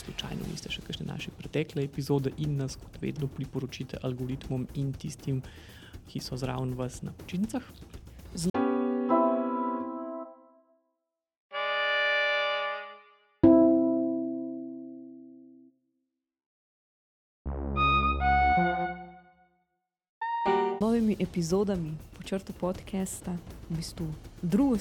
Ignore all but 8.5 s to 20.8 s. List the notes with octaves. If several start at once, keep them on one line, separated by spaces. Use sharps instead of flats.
B3 C#4 G4
C4 E4
G#3 D5
C4 E4
C#2
D#6
F#5
F3
A#5
G3 A#3 F#4 G4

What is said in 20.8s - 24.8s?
novimi epizodami počrto podcasta, v bistvu drugo